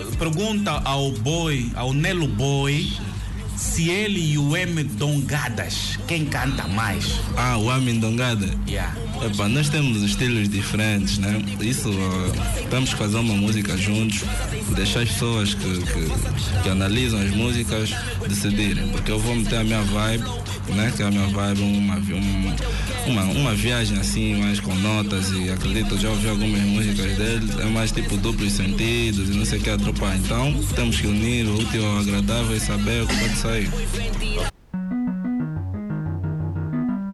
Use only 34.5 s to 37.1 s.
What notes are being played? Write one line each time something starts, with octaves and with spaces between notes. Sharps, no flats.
F#3
B3
F#3
B3
D#3
F#2
G#3
D#3
F#2
D#3
F#2
D#3
B3
G3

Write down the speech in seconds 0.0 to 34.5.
pergunta ao boy, ao Nelo Boy, se ele e o M Dongadas, quem canta mais? Ah, o Amin Dongada. Yeah. Epa, nós temos estilos diferentes, né? Isso, uh, temos que fazer uma música juntos, deixar as pessoas que, que, que analisam as músicas decidirem, porque eu vou meter a minha vibe, né? Que é a minha vibe, uma, um, uma, uma viagem assim, mais com notas e acredito, já ouvi algumas músicas dele, é mais tipo duplos sentidos e não sei o que atropar. Então, temos que unir o útil ao agradável e saber o que pode sair.